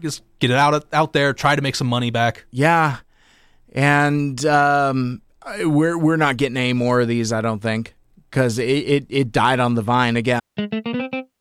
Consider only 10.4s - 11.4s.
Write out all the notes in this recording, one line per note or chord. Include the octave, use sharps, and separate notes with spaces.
G#3
A3
A#3
B3
C4
C4